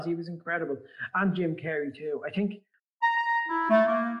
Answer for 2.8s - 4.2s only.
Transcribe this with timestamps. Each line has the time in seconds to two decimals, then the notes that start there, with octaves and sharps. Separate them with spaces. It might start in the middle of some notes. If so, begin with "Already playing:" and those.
3.02 A#5
3.17 A#5
3.48 E4
3.70 A3
3.86 A#3